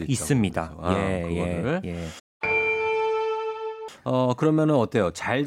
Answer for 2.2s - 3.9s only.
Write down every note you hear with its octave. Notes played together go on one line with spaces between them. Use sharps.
A4 D7